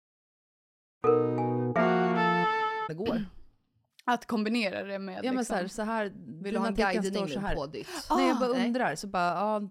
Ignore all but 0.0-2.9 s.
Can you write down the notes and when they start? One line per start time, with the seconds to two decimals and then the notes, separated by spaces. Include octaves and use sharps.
1.04 B2 D#4 A4 A#4
1.38 G#5
1.76 F3 A#3 F#4 G#4 E5
2.16 A4